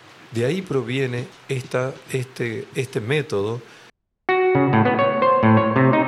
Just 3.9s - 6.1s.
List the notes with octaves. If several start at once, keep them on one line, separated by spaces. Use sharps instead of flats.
F#4
C#3
A2
B3
C#5
C5
A2
C#5
C3
D#4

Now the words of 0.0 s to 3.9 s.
De ahí proviene esta, este, este método